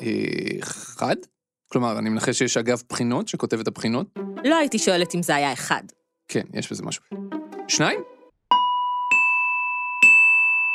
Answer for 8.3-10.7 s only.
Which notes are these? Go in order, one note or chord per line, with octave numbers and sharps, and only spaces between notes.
B5
E7
E7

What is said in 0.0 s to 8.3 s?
אחד? כלומר, אני מנחש שיש אגף בחינות שכותב את הבחינות? לא הייתי שואלת אם זה היה אחד. כן, יש בזה משהו. שניים?